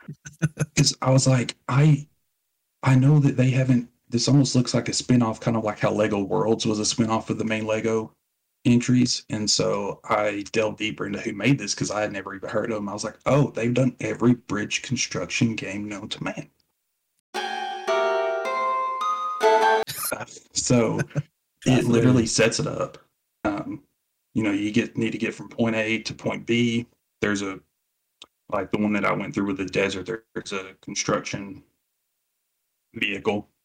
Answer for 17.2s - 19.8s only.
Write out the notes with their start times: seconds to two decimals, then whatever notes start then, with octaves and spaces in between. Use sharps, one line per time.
17.34 F#4 G5 G#5
17.87 F#4 G4 A#4 E5
18.45 C5
19.01 D#6
19.41 E4 A4 E5 F#5
19.61 A4 C#5 G5